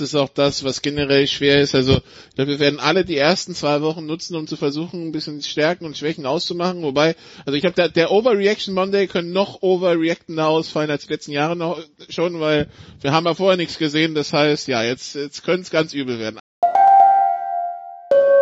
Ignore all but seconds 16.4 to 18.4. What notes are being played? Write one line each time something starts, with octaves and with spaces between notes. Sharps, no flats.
F5
G5
G5
F5
C#5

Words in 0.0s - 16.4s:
ist auch das, was generell schwer ist. Also wir werden alle die ersten zwei Wochen nutzen, um zu versuchen, ein bisschen Stärken und Schwächen auszumachen. Wobei, also ich glaube, der, der Overreaction Monday können noch overreactender ausfallen als die letzten Jahre noch schon, weil wir haben ja vorher nichts gesehen. Das heißt, ja, jetzt, jetzt könnte es ganz übel werden.